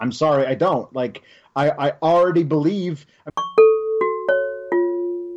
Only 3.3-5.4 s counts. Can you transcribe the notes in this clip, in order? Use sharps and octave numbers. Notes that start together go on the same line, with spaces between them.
C#6
A4
F#4
C#5
F4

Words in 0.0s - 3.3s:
I'm sorry, I don't. Like I I already believe. I